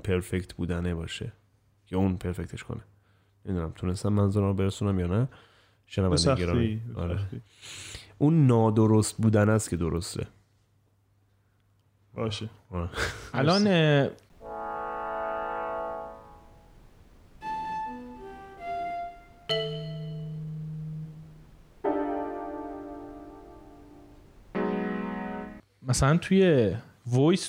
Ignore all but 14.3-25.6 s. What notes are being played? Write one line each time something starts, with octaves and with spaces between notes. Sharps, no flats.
E3 A3 B3 C#4
A5
B3
G4
F5
D#3 A4 E5 F#7
D4 D#4 F4 G4 A4 D5
F#3 G#3 B3 D#4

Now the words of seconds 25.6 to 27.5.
مثلا توی وایس